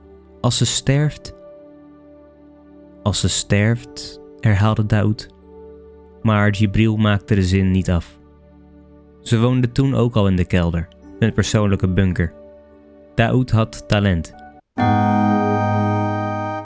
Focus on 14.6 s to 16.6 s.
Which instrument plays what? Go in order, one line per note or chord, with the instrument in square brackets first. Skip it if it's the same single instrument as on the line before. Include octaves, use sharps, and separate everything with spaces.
[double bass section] G#2 G#3 [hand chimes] B3 F#5 [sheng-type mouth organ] D#4 G5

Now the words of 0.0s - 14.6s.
Als ze sterft, als ze sterft, herhaalde Daoud. Maar Jibril maakte de zin niet af. Ze woonde toen ook al in de kelder, een persoonlijke bunker. Daoud had talent,